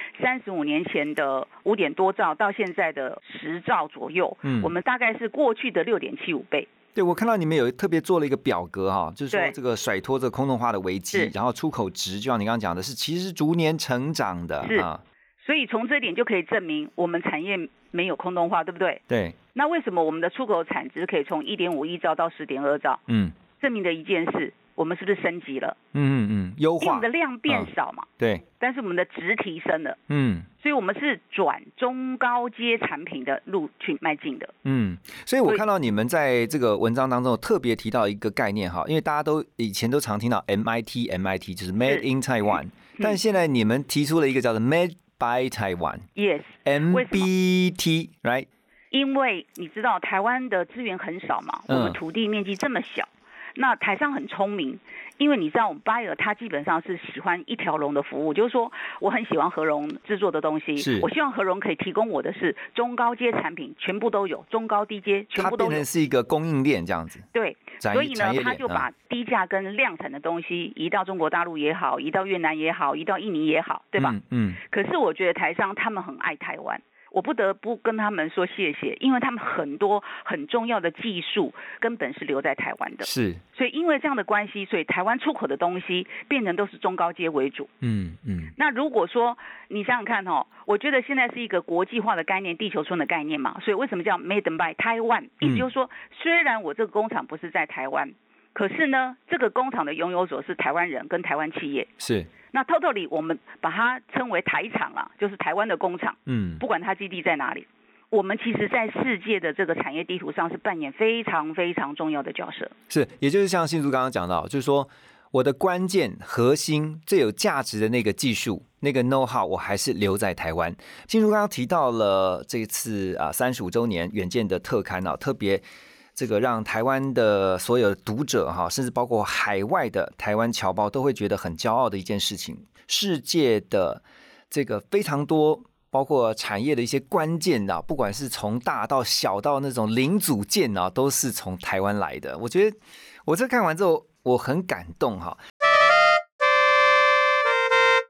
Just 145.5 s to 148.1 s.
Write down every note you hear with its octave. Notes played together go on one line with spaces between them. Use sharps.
D5 E5
D#5
E5
D#5 F5
C5 D5
A#4 C5
A#4 C5